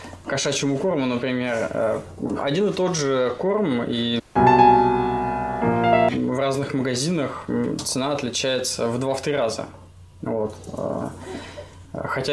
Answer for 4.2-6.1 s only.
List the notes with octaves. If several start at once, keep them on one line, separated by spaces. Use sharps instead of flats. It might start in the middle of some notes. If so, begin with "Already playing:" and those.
C2 B2 F#3 G#5
A5
G#5
A#2 F3 A#3
F5
E5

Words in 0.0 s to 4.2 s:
кошачьему корму, например, э, один и тот же корм, и